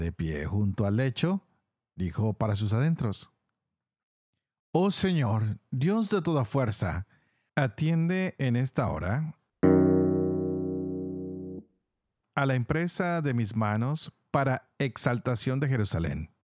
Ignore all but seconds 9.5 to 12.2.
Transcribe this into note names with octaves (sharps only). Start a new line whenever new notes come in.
F#2 D#3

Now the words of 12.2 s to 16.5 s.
a la empresa de mis manos para exaltación de Jerusalén.